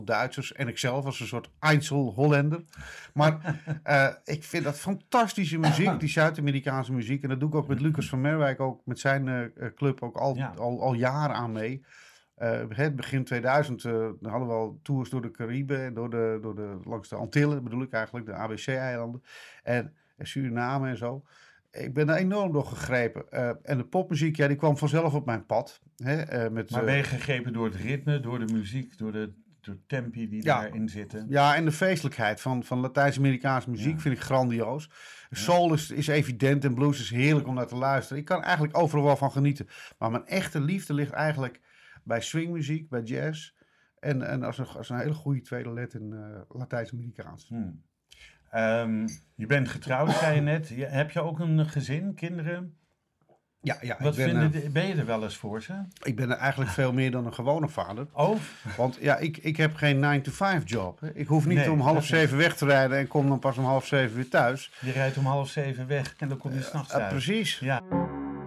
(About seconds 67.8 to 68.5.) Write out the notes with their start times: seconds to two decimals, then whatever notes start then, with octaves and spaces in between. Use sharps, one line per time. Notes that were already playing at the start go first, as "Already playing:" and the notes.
Already playing: F#3
67.91 C#2 F3